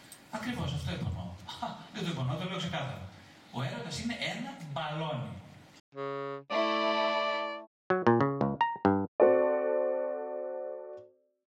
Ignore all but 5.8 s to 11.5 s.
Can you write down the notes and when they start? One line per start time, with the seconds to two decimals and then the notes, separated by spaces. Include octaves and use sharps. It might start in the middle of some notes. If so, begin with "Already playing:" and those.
5.95 C#3
6.51 A3 E4 D5
7.90 F#3
8.07 A#2
8.21 C#3
8.41 C#2
8.61 A#5
8.85 G2
9.20 C4 F#4 A4 D5